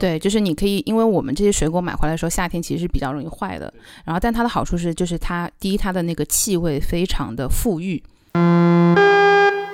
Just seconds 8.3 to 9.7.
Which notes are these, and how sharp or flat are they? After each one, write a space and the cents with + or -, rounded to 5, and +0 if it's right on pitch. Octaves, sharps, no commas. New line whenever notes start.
F3 -30
G4 +45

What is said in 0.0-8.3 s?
对，就是你可以，因为我们这些水果买回来的时候，夏天其实是比较容易坏的。然后，但它的好处是，就是它第一，它的那个气味非常的馥郁，